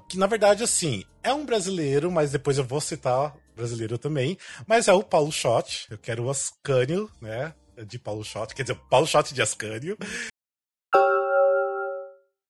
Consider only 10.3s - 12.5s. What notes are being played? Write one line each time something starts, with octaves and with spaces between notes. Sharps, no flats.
G4 C#5 G5 E6 F6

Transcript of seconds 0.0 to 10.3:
Que na verdade, assim, é um brasileiro, mas depois eu vou citar brasileiro também. Mas é o Paulo Schott. Eu quero o Ascânio, né? De Paulo Schott, quer dizer, Paulo Schott de Ascânio.